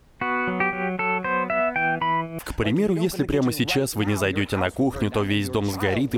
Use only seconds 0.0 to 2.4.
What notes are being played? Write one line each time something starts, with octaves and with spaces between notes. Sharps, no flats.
B3 F#4
F#3
G4
F#3
F#3 A4
B3 C5
B3 E5
E3 G5
E3 B5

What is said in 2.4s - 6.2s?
К примеру, если прямо сейчас вы не зайдете на кухню, то весь дом сгорит и